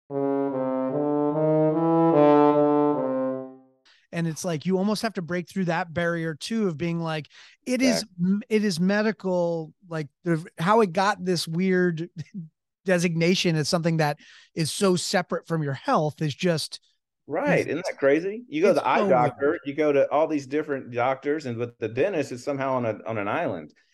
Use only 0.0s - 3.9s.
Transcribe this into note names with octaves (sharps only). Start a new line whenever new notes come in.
C#3
C3
D3
D#3
E3
D3
D3
C3